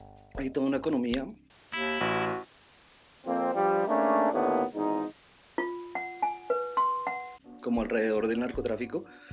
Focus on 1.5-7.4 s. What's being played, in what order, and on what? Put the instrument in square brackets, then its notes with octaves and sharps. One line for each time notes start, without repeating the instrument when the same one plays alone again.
[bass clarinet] D#2 [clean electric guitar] E4
[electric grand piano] A1 [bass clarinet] F#4
[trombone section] F2 A#3 C4
G2 F3 G3
G#2 A3 A#3 C#4 D4
D#2 A2 D3 A#3 B3
G#1 E2 G#2 D#4
[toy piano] F4
F#5
G#5
B4
C6
F#5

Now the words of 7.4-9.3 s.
como alrededor del narcotráfico